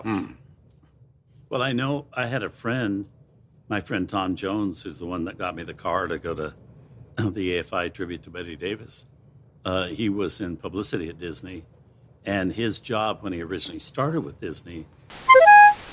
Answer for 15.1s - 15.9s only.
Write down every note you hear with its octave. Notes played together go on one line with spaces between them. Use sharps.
C6
C5
E5
G#5